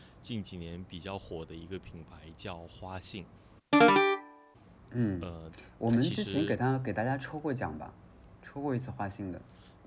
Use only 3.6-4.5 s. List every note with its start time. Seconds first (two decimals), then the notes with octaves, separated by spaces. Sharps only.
3.73 D4
3.80 A#3
3.88 G3
3.96 G4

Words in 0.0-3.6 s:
近几年比较火的一个品牌叫花信。